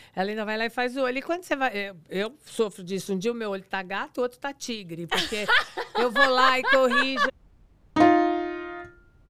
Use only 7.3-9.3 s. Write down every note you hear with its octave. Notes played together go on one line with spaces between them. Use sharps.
D#4 F4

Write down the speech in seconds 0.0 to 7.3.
Ela ainda vai lá e faz o olho. E quando você vai. Eu, eu sofro disso. Um dia o meu olho tá gato, o outro tá tigre. Porque eu vou lá e corrijo.